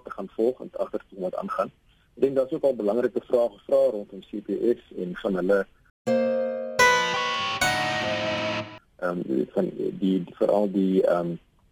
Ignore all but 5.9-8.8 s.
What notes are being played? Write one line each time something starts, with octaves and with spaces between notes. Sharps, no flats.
A#3 C5 D#5
F3 B4
G4 C#5
A2 D3 D#4 F#5
F2